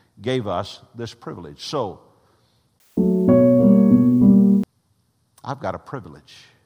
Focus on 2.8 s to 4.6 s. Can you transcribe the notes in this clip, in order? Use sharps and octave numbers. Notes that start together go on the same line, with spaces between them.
F#3 A3
B2 C#5
G3 A#3
B2
G3 A#3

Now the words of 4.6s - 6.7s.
I've got a privilege,